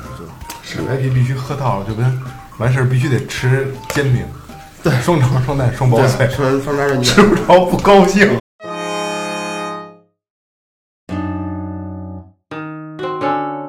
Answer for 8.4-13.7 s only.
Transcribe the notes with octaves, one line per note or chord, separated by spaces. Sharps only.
G#2 F3 G#3 D#5
F#2 D4 D#4
D#3
C4 F#4
D3 C#4 A4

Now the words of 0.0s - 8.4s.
就晒白皮必须喝到了，就跟完事儿必须得吃煎饼，对，双长双带双薄脆，吃完饭点儿你吃不着不高兴不。